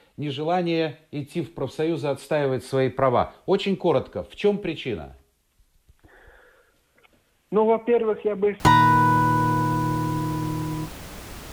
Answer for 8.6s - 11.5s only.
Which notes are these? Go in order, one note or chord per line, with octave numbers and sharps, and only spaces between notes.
A#2 D#3 B4 A#5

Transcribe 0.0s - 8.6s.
нежелание идти в профсоюзы, отстаивать свои права. Очень коротко, в чем причина? Ну, во-первых, я бы